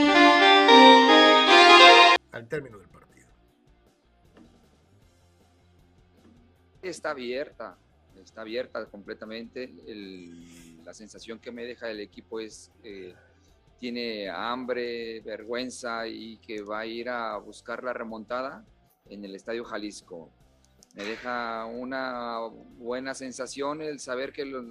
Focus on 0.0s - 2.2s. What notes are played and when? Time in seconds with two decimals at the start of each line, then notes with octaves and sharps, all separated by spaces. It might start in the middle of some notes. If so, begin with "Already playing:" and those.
Already playing: D4
0.08 G4
0.14 F4
0.41 G4
0.68 C4 A#4
1.08 D#4 G#4
1.48 F4 G4
1.69 G#4
1.80 C5
1.89 A#4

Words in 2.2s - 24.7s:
al término del partido. está abierta, está abierta completamente. la sensación que me deja el equipo es que tiene hambre, vergüenza y que va a ir a buscar la remontada en el Estadio Jalisco. Me deja una buena sensación el saber que